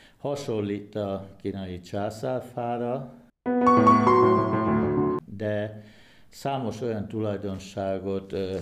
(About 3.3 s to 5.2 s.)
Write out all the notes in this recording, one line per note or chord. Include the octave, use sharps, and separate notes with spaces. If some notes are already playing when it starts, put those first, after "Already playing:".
B3
B3
C#6
A2
B3 C#6
F#3 C6
A2
A2
A2
D2
D2
D3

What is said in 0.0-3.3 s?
hasonlít a kínai császárfára,